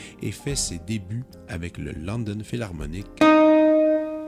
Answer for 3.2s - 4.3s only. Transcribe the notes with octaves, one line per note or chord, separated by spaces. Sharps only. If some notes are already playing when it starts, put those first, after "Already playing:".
D#4